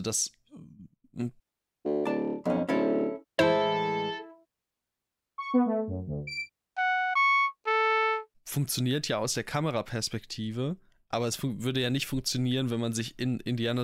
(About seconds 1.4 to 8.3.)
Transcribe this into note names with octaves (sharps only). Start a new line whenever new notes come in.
D2
D1 D5 A5
B1 F2 C#4
D1 C#4 E4 A4
A2 E3 G#3 E4 A4 C5 A5
C#6
B3
A3
F#2
D2
D7
F#5
C#6
A4